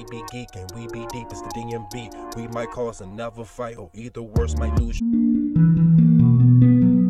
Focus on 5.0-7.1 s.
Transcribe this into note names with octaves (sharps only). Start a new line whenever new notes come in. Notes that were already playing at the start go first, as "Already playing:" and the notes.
Already playing: A#3
D4
D4
E3
E3
A#3
B2
B3
B3
F#3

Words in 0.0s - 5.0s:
be geeking, we be deep as the DMV. We might cause another fight, or either worse, might lose